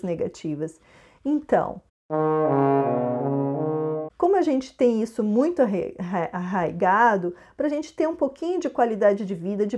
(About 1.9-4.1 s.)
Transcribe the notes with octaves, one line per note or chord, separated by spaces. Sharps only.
D#3
C#3
B2
C#3
D#3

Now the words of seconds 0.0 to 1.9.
negativas. Então,